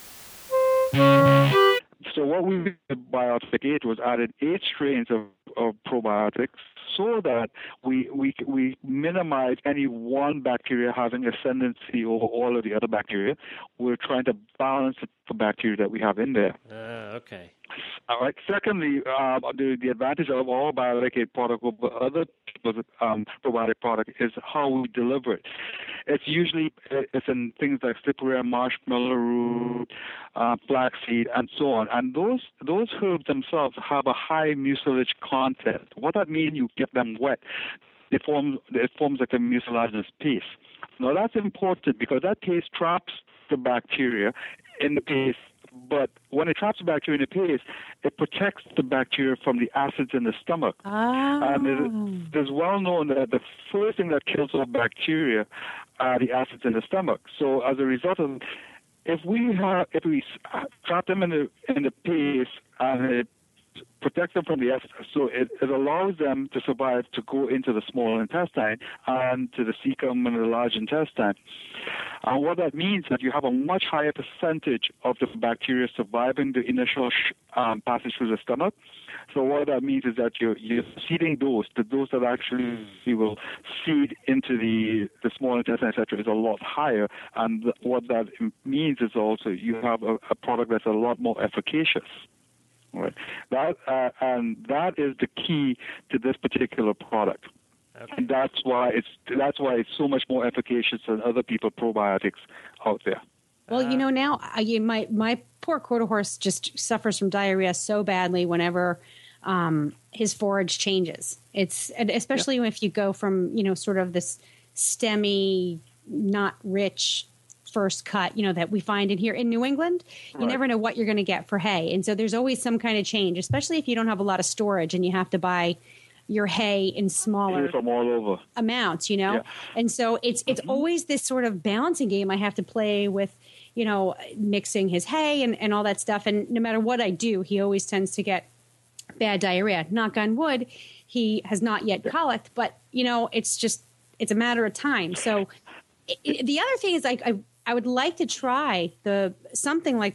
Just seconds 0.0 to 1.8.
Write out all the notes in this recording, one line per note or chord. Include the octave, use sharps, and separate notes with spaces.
C5
C#3 C#4
C#2
G4 B4